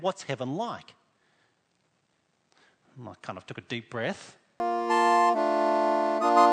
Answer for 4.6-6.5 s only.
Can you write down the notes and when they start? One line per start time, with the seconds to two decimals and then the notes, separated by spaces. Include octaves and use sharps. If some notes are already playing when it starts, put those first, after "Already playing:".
Already playing: A#3 F4
4.89 A5 C6
5.34 A3 D4 F4
6.21 A#3 D4 F4 D#6
6.37 C6 D#6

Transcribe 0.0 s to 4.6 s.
what's heaven like? And I kind of took a deep breath